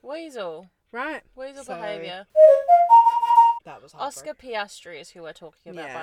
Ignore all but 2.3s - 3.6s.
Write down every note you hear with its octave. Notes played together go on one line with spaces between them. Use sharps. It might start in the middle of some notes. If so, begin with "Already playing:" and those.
D#5
C#5
F5
A#5
A#5
A#5
A#5